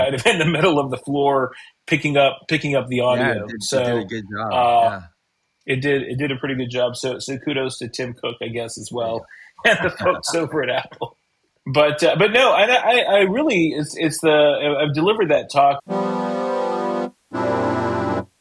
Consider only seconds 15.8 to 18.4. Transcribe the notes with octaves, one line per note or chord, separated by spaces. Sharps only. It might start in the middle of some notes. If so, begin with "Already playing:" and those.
F3 G3 B3
F#2 A#2 G3 C4 D4 E4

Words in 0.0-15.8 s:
kind of in the middle of the floor picking up picking up the audio. Yeah, it did, so it did a good job. Uh, yeah. It did it did a pretty good job. So so kudos to Tim Cook, I guess, as well, and the folks over at Apple. But uh, but no, I, I, I really it's it's the I've delivered that talk